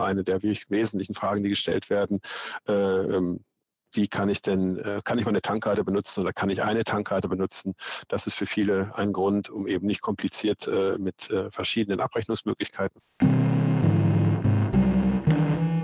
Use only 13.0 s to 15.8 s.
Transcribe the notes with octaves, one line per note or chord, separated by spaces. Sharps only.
B2 D#3 G3 C4
G#2 D3 E3 F3
G#2 C3
C2 F#3 G3
D#3 E3 A3 D4
E3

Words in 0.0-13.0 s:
eine der wesentlichen Fragen, die gestellt werden. Äh, ähm, wie kann ich denn, äh, kann ich meine Tankkarte benutzen oder kann ich eine Tankkarte benutzen? Das ist für viele ein Grund, um eben nicht kompliziert äh, mit äh, verschiedenen Abrechnungsmöglichkeiten